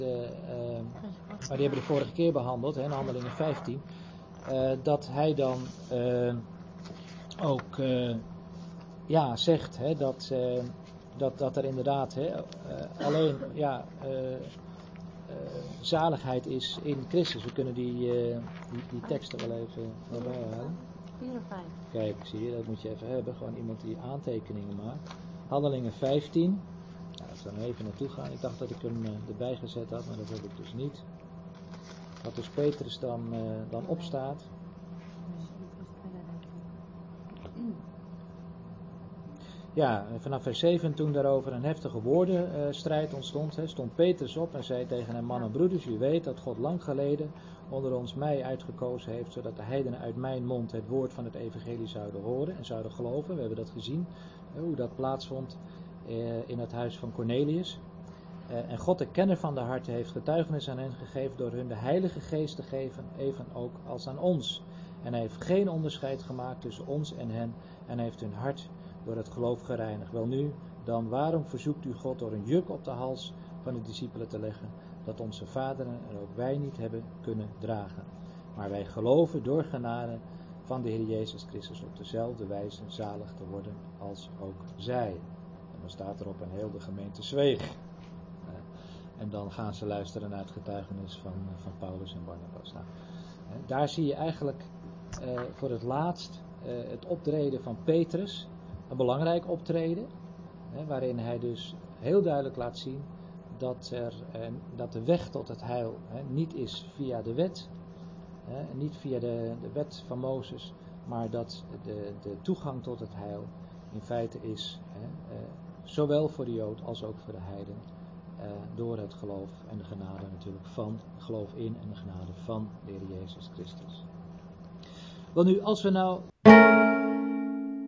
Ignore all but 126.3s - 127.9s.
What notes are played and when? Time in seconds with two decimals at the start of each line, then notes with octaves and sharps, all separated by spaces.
126.45 A3 C#4 A#4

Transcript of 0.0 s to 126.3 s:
eh, eh, maar die hebben we de vorige keer behandeld, hè, in Handelingen 15. eh, dat hij dan ook ja, zegt hè, dat, dat, dat er inderdaad hè, alleen ja, zaligheid is in Christus. We kunnen die, die, die teksten wel even erbij halen. 4 en 5. Kijk, zie je, dat moet je even hebben. Gewoon iemand die aantekeningen maakt. Handelingen 15. We dan even naartoe gaan. Ik dacht dat ik hem eh, erbij gezet had, maar dat heb ik dus niet. Dat dus Petrus dan, eh, dan opstaat. Ja, vanaf vers 7 toen daarover een heftige woordenstrijd ontstond, hè, stond Petrus op en zei tegen hen, mannen en broeders, u weet dat God lang geleden onder ons mij uitgekozen heeft, zodat de heidenen uit mijn mond het woord van het evangelie zouden horen en zouden geloven. We hebben dat gezien, hoe dat plaatsvond eh, in het huis van Cornelius. Eh, en God, de kenner van de harten, heeft getuigenis aan hen gegeven door hun de Heilige Geest te geven, even ook als aan ons. En hij heeft geen onderscheid gemaakt tussen ons en hen en heeft hun hart door het geloof gereinigd. Wel nu, dan waarom verzoekt u God door een juk op de hals van de discipelen te leggen, dat onze vaderen en ook wij niet hebben kunnen dragen. Maar wij geloven door genade van de Heer Jezus Christus op dezelfde wijze zalig te worden als ook zij. Dan staat erop en heel de gemeente zweeg. Eh, En dan gaan ze luisteren naar het getuigenis van, eh, van Paulus en Barnabas. Nou, daar zie je eigenlijk eh, voor het laatst het optreden van Petrus. Een belangrijk optreden. Hè, waarin hij dus heel duidelijk laat zien dat, er, dat de weg tot het heil hè, niet is via de wet. Hè, niet via de, de wet van Mozes. Maar dat de, de toegang tot het heil in feite is. Zowel voor de Jood als ook voor de heiden. eh, door het geloof en de genade natuurlijk van, geloof in en de genade van de Heer Jezus Christus. Wel nu, als we nou